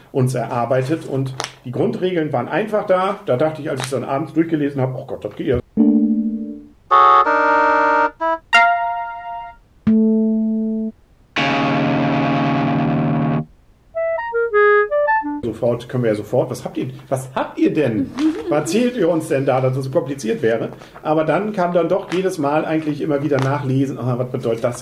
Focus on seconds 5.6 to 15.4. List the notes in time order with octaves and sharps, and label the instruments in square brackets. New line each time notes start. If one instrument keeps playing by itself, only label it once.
[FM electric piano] A3 A#3 D4
[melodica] F#4 G#4 A4 C#5
D4 D#4 A#4
E4
[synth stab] F5 A#5
[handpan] A3
[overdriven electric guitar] D#2 C#3
[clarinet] E5
A#5
A#4
G#4
D5
A5
D4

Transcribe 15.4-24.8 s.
sofort, können wir ja sofort. Was habt ihr, was habt ihr denn? Was erzählt ihr uns denn da, dass es so kompliziert wäre? Aber dann kam dann doch jedes Mal eigentlich immer wieder nachlesen, aha, was bedeutet das